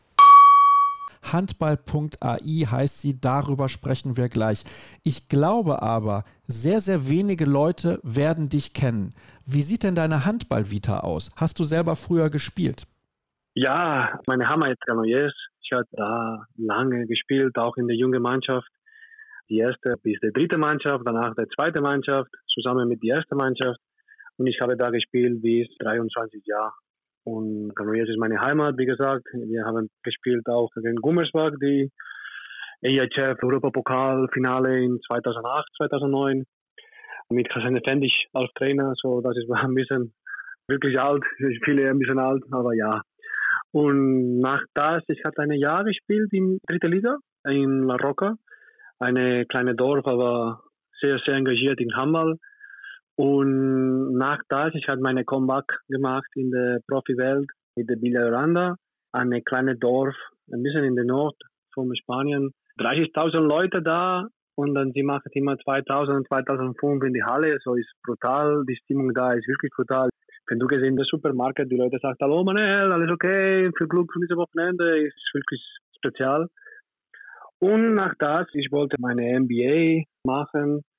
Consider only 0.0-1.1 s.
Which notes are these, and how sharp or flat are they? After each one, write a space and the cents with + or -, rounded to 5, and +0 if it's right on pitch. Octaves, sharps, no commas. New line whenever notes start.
C#6 +35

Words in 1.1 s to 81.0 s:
Handball.ai heißt sie, darüber sprechen wir gleich. Ich glaube aber, sehr, sehr wenige Leute werden dich kennen. Wie sieht denn deine Handball-Vita aus? Hast du selber früher gespielt? Ja, meine Heimat Granollers. Ich habe da lange gespielt, auch in der jungen Mannschaft die erste bis die dritte Mannschaft, danach die zweite Mannschaft, zusammen mit der ersten Mannschaft. Und ich habe da gespielt bis 23 Jahre. Und Granollers ist meine Heimat, wie gesagt. Wir haben gespielt auch gegen Gummersbach, die EHF Europapokal-Finale in 2008, 2009. Mit Hassan Effendic als Trainer, so das ist ein bisschen wirklich alt. Ich viele ein bisschen alt, aber ja. Und nach das, ich hatte ein Jahr gespielt in dritte Liga in La Roca eine kleine Dorf, aber sehr, sehr engagiert in Handball. Und nach das, ich habe meine Comeback gemacht in der Profi-Welt mit der Villa Oranda, eine kleine Dorf, ein bisschen in der Nord von Spanien. 30.000 Leute da und dann sie machen immer 2000, 2005 in die Halle, so ist brutal, die Stimmung da ist wirklich brutal. Wenn du gesehen in der Supermarkt, die Leute sagen, hallo Manel, alles okay, viel Glück für diese Wochenende, ist wirklich spezial. Und nach das, ich wollte meine MBA machen